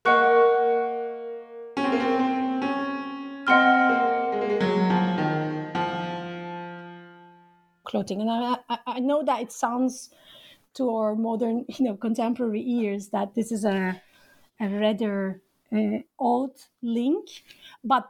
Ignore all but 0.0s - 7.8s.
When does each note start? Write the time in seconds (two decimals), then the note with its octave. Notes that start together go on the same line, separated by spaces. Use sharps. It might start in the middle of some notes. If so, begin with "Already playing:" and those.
0.05 A#3 A#4 D#5 F#5 C#6 F#6
1.77 C#4
1.84 C4
1.92 A#3
2.00 C4
2.19 C4
2.62 C#4
3.47 C4 D#5 F#5 C6 F6
3.89 A#3
4.32 G#3
4.41 A#3
4.50 G#3
4.60 F#3
4.90 F3
5.18 D#3
5.75 F3